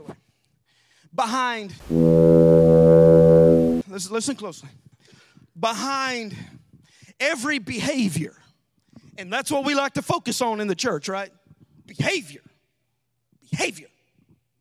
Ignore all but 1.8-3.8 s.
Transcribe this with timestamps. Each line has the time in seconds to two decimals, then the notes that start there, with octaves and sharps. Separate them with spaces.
1.91 E2